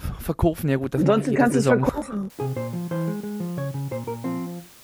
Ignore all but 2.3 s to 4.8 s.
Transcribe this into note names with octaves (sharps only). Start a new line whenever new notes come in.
C3 G#4
A#2 C5
F3
E3 C5
G#3
G#3
F3
C#3 C#5
C#3
A#2 C5
A#2 A#4
F3 C4